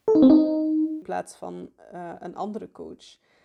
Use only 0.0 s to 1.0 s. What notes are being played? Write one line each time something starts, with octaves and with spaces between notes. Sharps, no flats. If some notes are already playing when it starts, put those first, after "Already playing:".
A4
D#4
C4
D#4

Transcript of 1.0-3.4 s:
plaats van uh, een andere coach.